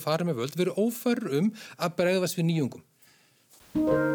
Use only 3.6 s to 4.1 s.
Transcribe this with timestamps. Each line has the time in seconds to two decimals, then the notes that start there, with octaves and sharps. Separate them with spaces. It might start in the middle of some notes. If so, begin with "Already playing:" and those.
3.75 A#3 D#4
3.87 C5
3.91 D3 A#4